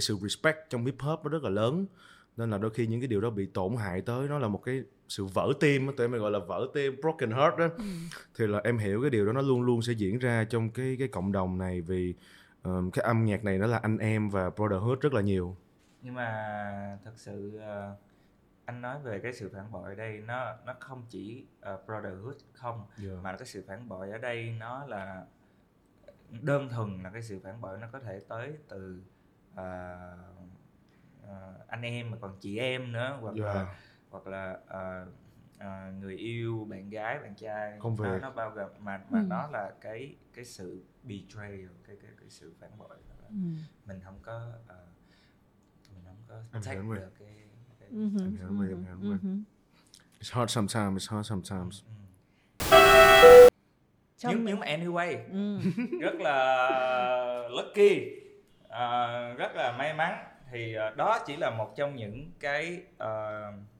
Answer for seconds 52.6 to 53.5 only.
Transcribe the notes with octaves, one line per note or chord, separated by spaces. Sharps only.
F#4 G4 E5
B4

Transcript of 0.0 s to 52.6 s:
sự respect trong hip hop nó rất là lớn. Nên là đôi khi những cái điều đó bị tổn hại tới nó là một cái sự vỡ tim tụi em gọi là vỡ tim broken heart đó thì là em hiểu cái điều đó nó luôn luôn sẽ diễn ra trong cái cái cộng đồng này vì ờm, cái âm nhạc này nó là anh em và brotherhood rất là nhiều nhưng mà thật sự ờ, anh nói về cái sự phản bội ở đây nó nó không chỉ ờ, brotherhood không Yeah. mà cái sự phản bội ở đây nó là đơn thuần là cái sự phản bội nó có thể tới từ ờ, ờ, anh em mà còn chị em nữa hoặc Yeah. là hoặc là ờ, ờ, người yêu bạn gái bạn trai Công nó, việc. nó bao gồm mà mà Ừ. nó là cái cái sự betrayal cái cái cái sự phản bội ừ. mình không có ờ, mình không có Em take được cái, cái hử, Em hiểu hử, em hiểu hử. it's hard sometimes it's hard sometimes ừ.